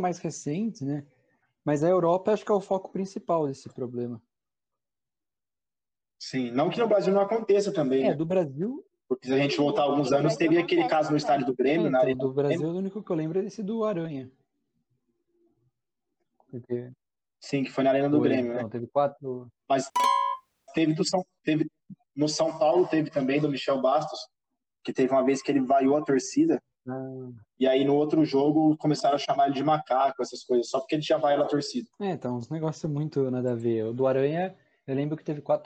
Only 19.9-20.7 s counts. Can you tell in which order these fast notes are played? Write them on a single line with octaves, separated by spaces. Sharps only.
B5 C#5 C6